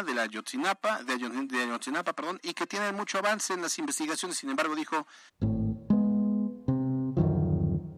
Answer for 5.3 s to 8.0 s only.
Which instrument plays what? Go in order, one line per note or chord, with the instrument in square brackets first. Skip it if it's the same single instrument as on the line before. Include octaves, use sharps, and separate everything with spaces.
[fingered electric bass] G#1 A2
G#3 B3
C3
D1 F#2 D#3 F3